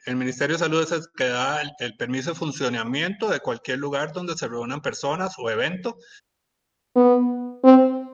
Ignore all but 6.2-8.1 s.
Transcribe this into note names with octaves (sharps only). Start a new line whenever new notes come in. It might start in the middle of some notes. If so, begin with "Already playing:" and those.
B3
C4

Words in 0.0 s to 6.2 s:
El Ministerio de Salud es el que da el, permiso de funcionamiento de cualquier lugar donde se reúnan personas o evento.